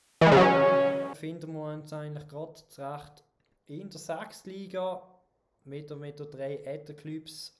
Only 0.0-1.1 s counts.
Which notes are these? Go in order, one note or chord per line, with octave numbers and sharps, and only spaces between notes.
E3
G#3
C#3
F#3
C#4